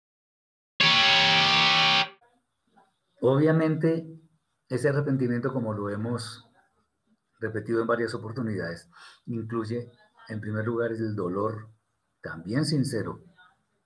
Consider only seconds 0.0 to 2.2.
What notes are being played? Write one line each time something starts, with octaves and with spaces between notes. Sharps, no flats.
G4 C#5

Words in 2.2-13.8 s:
Obviamente, ese arrepentimiento, como lo hemos repetido en varias oportunidades, incluye, en primer lugar, el dolor también sincero